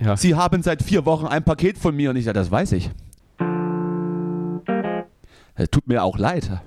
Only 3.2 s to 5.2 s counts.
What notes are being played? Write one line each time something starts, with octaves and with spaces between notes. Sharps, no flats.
D3 F3
G3 A#3
F3 G#3